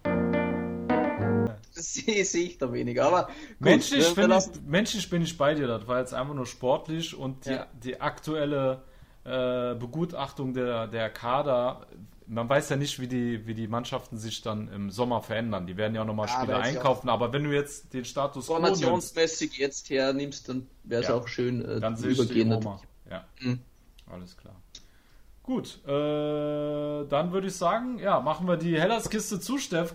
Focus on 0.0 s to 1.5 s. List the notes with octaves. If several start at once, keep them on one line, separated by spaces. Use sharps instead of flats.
F2 F3 A#3 D4
D4
B3 D#4
D4
G#2 F#3 A#3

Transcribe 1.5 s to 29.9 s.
das sehe seh ich da weniger. Aber gut, menschlich, ne, ich, menschlich bin ich bei dir. Das war jetzt einfach nur sportlich und die, ja. die aktuelle äh, Begutachtung der, der Kader. Man weiß ja nicht, wie die, wie die Mannschaften sich dann im Sommer verändern. Die werden ja auch nochmal ja, Spieler einkaufen. Aber wenn du jetzt den Status formationsmäßig jetzt hernimmst, dann wäre es ja. auch schön äh, dann übergehen. Ja, mhm. alles klar. Gut, äh, dann würde ich sagen, ja, machen wir die Hellas-Kiste zu, Steff.